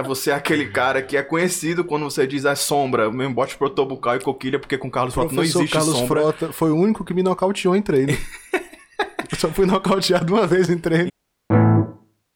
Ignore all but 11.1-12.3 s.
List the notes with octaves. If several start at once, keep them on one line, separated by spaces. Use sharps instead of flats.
A2 E3 B3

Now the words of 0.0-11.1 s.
Você é aquele cara que é conhecido quando você diz a sombra, mesmo bote protobucal e coquilha, porque com Carlos Frota não professor existe Carlos sombra. Frota foi o único que me nocauteou em treino. Eu só fui nocauteado uma vez em treino.